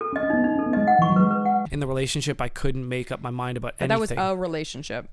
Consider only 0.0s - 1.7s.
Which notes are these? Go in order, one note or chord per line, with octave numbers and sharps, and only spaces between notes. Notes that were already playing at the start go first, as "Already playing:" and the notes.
A4
C#4
D#5
C#4
B3 D#4
C#4 D#4
C#4
A4
B3
G#3 D#5
F#5
E3
C#6
F#3
G#3 B4
B4
F#5